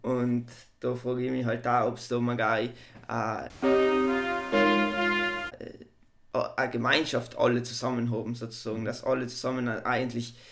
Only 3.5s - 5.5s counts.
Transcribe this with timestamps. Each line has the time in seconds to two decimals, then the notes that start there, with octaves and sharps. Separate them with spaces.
3.63 C4 D#4 G4 C#5
4.07 F4
4.52 G#3 D#4 F4 A#4 C#5
4.97 F4